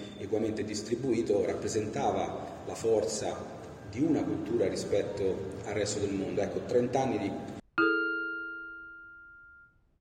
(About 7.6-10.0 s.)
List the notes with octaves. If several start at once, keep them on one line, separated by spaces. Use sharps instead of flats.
E4 G#4 A4 F6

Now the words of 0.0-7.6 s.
equamente distribuito, rappresentava la forza di una cultura rispetto al resto del mondo. Ecco, 30 anni di,